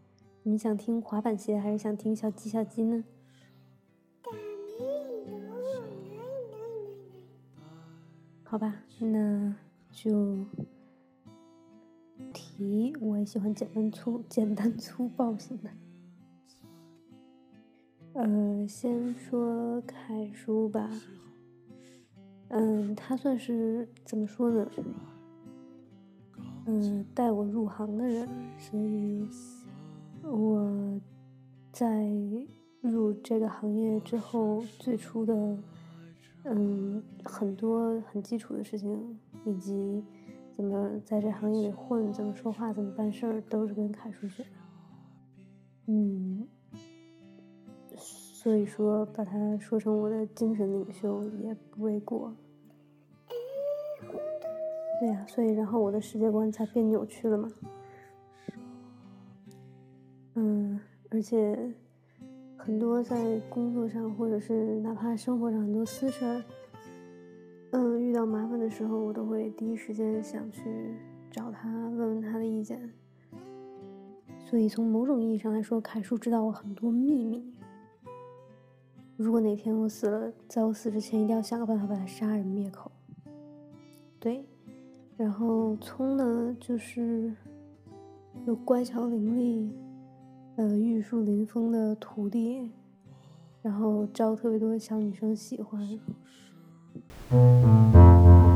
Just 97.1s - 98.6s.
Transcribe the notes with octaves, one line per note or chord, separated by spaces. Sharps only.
B2
A2
F2
F2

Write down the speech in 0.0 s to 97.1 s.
你们想听滑板鞋还是想听小鸡小鸡呢？好吧，那就题我也喜欢简单粗简单粗暴型的。呃，先说楷书吧。嗯，他算是怎么说呢？嗯，带我入行的人，所以我在入这个行业之后，最初的。嗯，很多很基础的事情，以及怎么在这行业里混，怎么说话，怎么办事儿，都是跟凯叔学的。嗯，所以说把他说成我的精神领袖也不为过。对呀，所以然后我的世界观才变扭曲了嘛。嗯，而且。很多在工作上，或者是哪怕生活上很多私事儿，嗯，遇到麻烦的时候，我都会第一时间想去找他问问他的意见。所以从某种意义上来说，凯叔知道我很多秘密。如果哪天我死了，在我死之前一定要想个办法把他杀人灭口。对，然后聪呢，就是有乖巧伶俐。呃，玉树临风的徒弟，然后招特别多小女生喜欢。